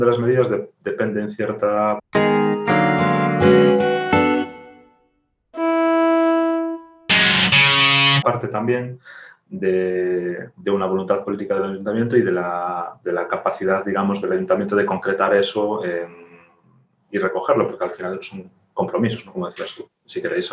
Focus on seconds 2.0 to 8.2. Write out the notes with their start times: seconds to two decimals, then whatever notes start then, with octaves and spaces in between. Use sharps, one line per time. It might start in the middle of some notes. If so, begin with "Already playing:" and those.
2.15 D#3 G#3 B3 G#4 A#5
2.68 D3 F#3 A#3 D#4 F5
2.98 G#3 B3 C6
3.40 G#3 C#4 F#4 G#4 B4
3.80 D#3 F#4
4.13 B3 D4 A4 B4
5.57 E4
7.11 F#2 G#3
7.53 C#3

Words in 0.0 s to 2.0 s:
de las medidas depende en cierta